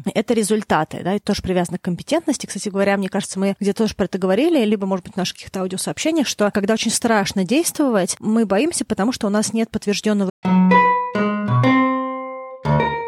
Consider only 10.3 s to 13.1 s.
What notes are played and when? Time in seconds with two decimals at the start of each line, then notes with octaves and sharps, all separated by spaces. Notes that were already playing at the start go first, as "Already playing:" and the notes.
10.45 F#3
10.71 B4
11.15 G#3
11.48 B2
11.63 C4
12.65 D2
12.80 A#4